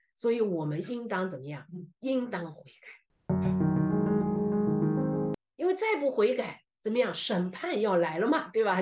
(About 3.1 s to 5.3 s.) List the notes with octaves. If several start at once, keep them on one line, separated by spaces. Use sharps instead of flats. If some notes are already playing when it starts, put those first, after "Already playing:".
F#2
F#2
D#3
D#3
G#3
G#3
G#3
G#3
G#3
D#3
D#3
C4
G#3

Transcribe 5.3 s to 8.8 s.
因为再不悔改。怎么样？审判要来了嘛，对吧？